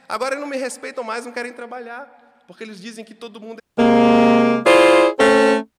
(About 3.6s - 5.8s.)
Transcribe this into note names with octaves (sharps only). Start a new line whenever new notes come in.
C3 G#3 A#3
E4 F4 G#4 C5 D5
A3 C4 C#4 A4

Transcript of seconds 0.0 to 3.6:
Agora eles não me respeitam mais, não querem trabalhar, porque eles dizem que todo mundo